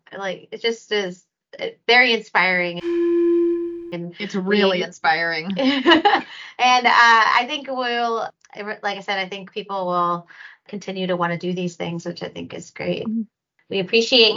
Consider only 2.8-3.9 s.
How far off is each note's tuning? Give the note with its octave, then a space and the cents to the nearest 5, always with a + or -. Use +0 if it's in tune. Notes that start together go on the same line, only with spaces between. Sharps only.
F4 -35